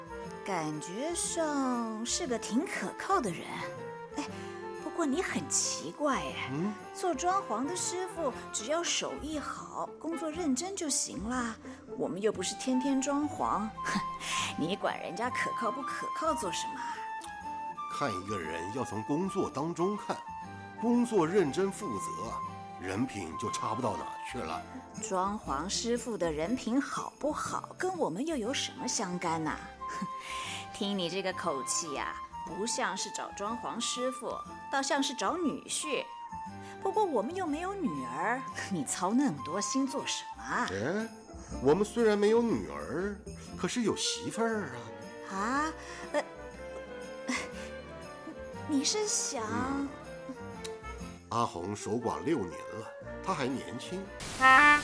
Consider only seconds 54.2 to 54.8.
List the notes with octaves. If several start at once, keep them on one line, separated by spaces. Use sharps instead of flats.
C4
D4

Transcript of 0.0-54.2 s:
感觉上是个挺可靠的人。哎不过你很奇怪哎，做装潢的师傅只要手艺好，工作认真就行啦。我们又不是天天装潢，哼，你管人家可靠不可靠做什么？看一个人要从工作当中看，工作认真负责，人品就差不到哪去了。装潢师傅的人品好不好，跟我们又有什么相干呢？哼，听你这个口气呀。不像是找装潢师傅，倒像是找女婿。不过我们又没有女儿，你操那么多心做什么？哎，我们虽然没有女儿，可是有媳妇儿啊！啊？呃，你是想……阿红守寡六年了，她还年轻，